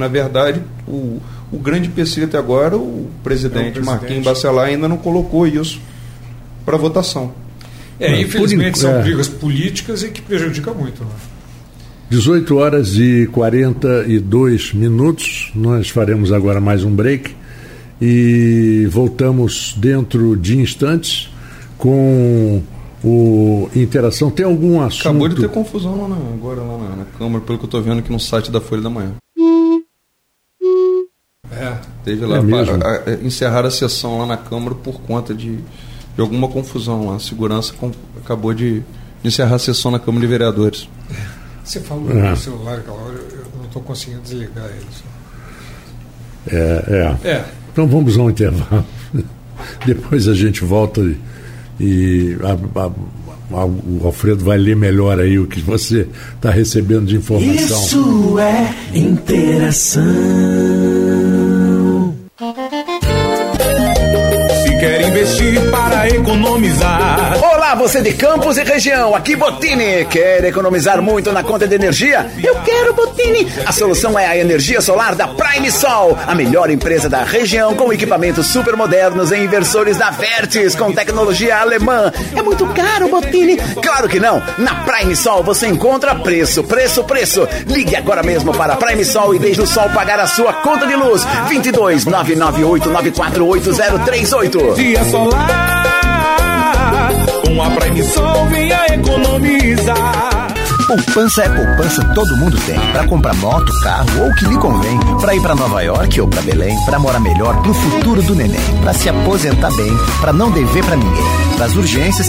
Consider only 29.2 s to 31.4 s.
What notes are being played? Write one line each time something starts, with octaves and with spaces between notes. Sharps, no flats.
E4
F#4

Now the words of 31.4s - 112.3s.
É. Teve lá, é para, a, a, encerrar a sessão lá na Câmara por conta de, de alguma confusão lá. A segurança com, acabou de, de, encerrar a sessão na Câmara de Vereadores. Você falou é. no celular aquela hora, estou conseguindo desligar ele. É, é, é. Então vamos a um intervalo. Depois a gente volta e, e a, a, o Alfredo vai ler melhor aí o que você está recebendo de informação. Isso é interação. Se quer investir para economizar você de Campos e região, aqui Botini. Quer economizar muito na conta de energia? Eu quero Botini. A solução é a energia solar da Prime Sol, a melhor empresa da região com equipamentos super modernos e inversores da Vertis com tecnologia alemã. É muito caro, Botini? Claro que não. Na Prime Sol você encontra preço, preço, preço. Ligue agora mesmo para a Prime Sol e deixe o sol pagar a sua conta de luz. 22 998 9488038. Dia solar com a Prime Sol venha economizar. Poupança é poupança, todo mundo tem. Para comprar moto, carro ou o que lhe convém. Para ir para Nova York ou para Belém. Para morar melhor pro futuro do neném. Para se aposentar bem. Para não dever para ninguém. Para as urgências